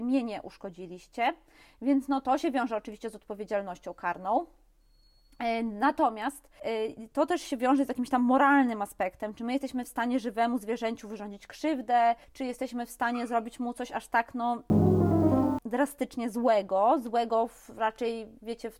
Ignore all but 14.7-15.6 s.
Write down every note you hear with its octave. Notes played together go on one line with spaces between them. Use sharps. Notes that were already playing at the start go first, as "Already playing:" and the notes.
Already playing: A1 G2 E3 G#3
F#4
F4
E4
D#4
C4
D4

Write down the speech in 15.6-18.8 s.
drastycznie złego, złego w, raczej, wiecie, w